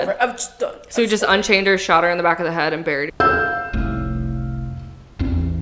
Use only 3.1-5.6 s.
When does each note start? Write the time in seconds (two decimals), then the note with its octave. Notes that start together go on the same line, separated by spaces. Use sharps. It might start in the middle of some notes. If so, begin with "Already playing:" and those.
3.20 F5 E6 G6
3.73 F1 C2 A2
5.19 A1 E2 C4